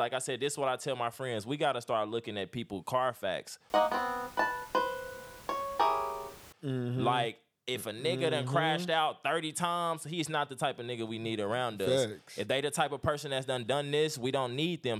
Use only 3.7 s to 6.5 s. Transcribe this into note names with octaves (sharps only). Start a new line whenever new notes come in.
A#3 D#5 F#5
B3 C4
B4 A5
B4 C5
C#5
E4 G4 G#4 A#4 C#5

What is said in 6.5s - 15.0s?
Mm-hmm. Like if a nigga done mm-hmm. crashed out 30 times, he's not the type of nigga we need around us. Facts. If they the type of person that's done done this, we don't need them.